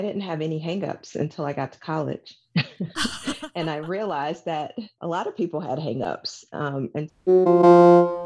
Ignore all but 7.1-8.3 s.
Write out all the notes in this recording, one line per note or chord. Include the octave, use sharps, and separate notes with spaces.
F#3
F3
F3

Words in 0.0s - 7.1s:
didn't have any hangups until I got to college. and I realized that a lot of people had hangups. Um, and